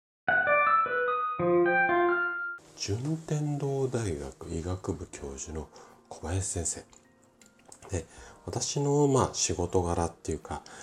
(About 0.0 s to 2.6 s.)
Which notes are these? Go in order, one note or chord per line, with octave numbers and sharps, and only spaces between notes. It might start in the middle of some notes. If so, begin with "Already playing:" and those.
F#5
D5
E6
B4
D#6
F3
G5
F4
F6